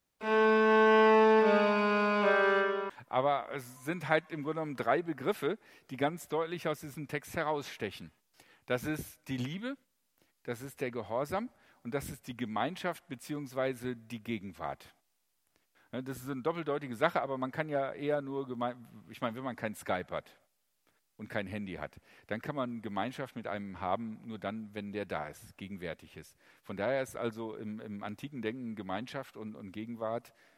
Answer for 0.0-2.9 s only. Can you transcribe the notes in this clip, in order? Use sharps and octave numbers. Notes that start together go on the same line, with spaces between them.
A3
G#3
G3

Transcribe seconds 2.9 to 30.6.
aber es sind halt im Grunde genommen drei Begriffe, die ganz deutlich aus diesem Text herausstechen. Das ist die Liebe, das ist der Gehorsam und das ist die Gemeinschaft bzw. die Gegenwart. Das ist eine doppeldeutige Sache, aber man kann ja eher nur, ich meine, wenn man kein Skype hat und kein Handy hat, dann kann man Gemeinschaft mit einem haben, nur dann, wenn der da ist, gegenwärtig ist. Von daher ist also im, im antiken Denken Gemeinschaft und, und, Gegenwart